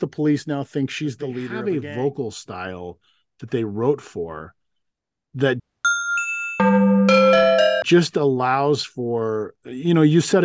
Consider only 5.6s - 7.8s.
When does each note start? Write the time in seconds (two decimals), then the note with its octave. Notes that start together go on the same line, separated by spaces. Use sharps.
5.85 F6
6.17 E7
6.60 G3
7.09 C5
7.33 E5
7.58 D#5